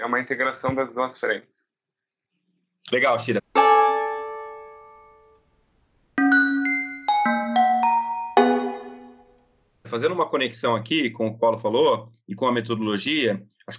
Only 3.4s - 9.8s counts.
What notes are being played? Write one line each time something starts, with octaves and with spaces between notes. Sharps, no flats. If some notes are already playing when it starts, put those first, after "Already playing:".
A4 D5 G#5
C#4
F#6
C7
G#5
A#3
F#5
A#5
B3 G#4